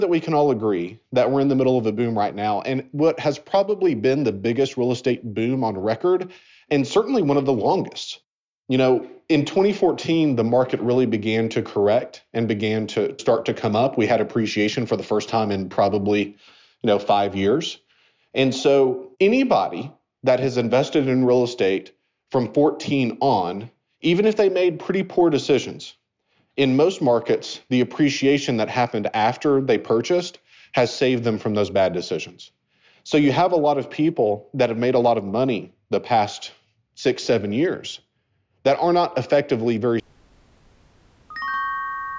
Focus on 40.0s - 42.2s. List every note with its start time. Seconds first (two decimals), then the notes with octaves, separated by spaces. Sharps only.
41.30 D#6
41.36 A#6
41.42 C#6
41.48 G6
41.54 C#6